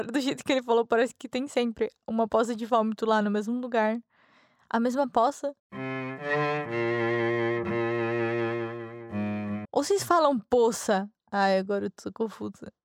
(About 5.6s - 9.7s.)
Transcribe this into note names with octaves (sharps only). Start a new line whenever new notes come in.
C3
D3
A#2
A#2
G#2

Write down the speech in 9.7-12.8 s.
Ou vocês falam poça? Ai, agora eu tô confusa.